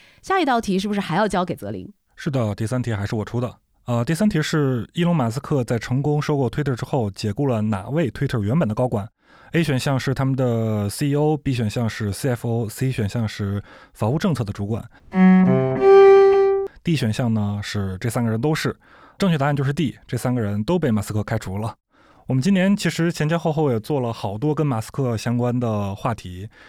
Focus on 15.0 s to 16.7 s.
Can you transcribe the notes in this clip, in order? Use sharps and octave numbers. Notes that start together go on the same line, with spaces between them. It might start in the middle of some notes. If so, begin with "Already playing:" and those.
F#3
C3
G4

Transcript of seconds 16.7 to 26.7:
，D 选项呢是这三个人都是。正确答案就是 D，这三个人都被马斯克开除了。我们今年其实前前后后也做了好多跟马斯克相关的话题，